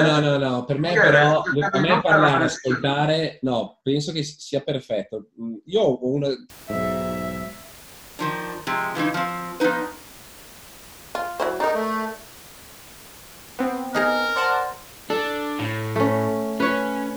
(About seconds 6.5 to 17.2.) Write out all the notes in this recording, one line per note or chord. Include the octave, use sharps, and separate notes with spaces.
B1 G#2 E5
D#3 F3 D4
C3 F3 G#3
C#3 E3 F3 D#4
F3 C4
F3 B3 D4 D#4 B4
F4
F#3 E4 C5
D4 D#4 A#4
A3
B3 C4
D#4 G#4 A#4 A#5
C5 D5 F#5 A5
D4 A4
A2
A3 C#4
C#4 B4 C#5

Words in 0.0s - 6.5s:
no, no, no, per me Perché però, per me parlare, ascoltare, no, penso che sia perfetto. Io ho una,